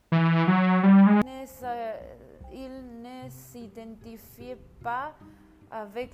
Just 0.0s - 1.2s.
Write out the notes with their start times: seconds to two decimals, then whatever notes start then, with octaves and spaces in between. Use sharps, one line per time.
0.12 E3
0.48 F#3
0.83 G3
1.07 G#3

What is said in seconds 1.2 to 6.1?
ne s'identifient pas avec